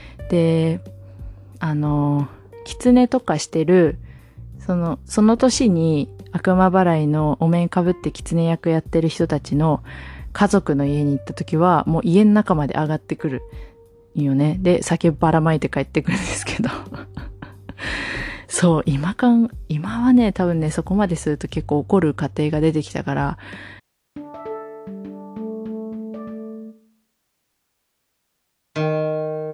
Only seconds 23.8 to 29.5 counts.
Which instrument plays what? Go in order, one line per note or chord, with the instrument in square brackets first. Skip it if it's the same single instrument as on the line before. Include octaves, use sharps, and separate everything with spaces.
[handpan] D4
E5
A4
G3
D4
A3
A3
A3
D5
A3
[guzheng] D#3